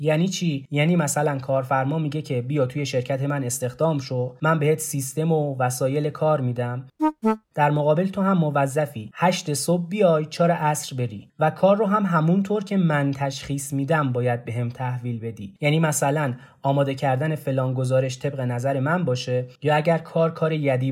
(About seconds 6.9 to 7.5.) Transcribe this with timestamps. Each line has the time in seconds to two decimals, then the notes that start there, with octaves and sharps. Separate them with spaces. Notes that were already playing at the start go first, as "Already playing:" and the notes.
7.00 D#4
7.23 A3